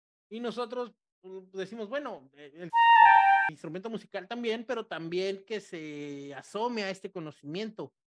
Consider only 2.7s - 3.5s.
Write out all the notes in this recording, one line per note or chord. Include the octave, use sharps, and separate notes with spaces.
A#5
A5
G5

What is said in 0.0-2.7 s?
Y nosotros decimos, bueno, el